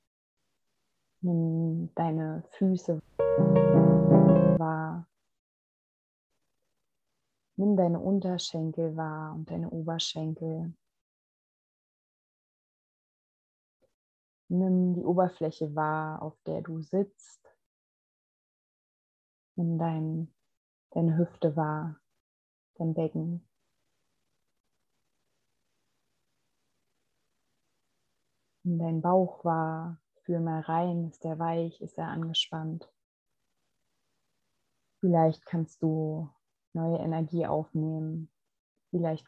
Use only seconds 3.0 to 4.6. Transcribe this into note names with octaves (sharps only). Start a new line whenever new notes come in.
C#2 A#4 C#5
C#3 E3 G3
C#2 A#4 C#5
C#3 E3 G3
C#2
C#3 E3 G3
C#2 C#5
C5